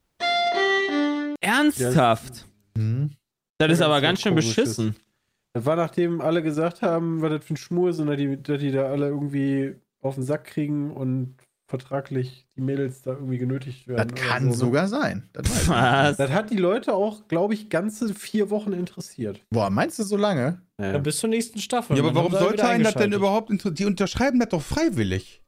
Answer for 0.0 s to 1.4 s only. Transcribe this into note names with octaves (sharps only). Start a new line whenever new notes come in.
F5
G4
D4